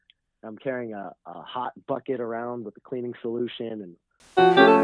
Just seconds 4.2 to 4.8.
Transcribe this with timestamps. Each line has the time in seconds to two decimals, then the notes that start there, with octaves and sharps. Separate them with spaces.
4.37 F3 F#4
4.57 A3 C#4 G4
4.67 A4